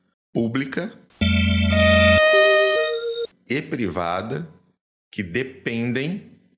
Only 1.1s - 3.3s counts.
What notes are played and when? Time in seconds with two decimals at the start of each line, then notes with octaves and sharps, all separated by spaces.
1.21 F2 G3 A3
1.75 D#5
2.33 G4
2.76 A#4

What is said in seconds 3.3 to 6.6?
e privada que dependem